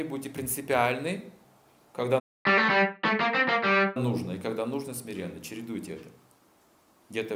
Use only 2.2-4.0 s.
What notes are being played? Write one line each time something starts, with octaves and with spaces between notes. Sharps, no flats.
G3
A3
G3
A3
A#3
C4
A#3
G3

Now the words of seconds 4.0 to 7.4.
нужно, и когда нужно смиренно. Чередуйте это. Где-то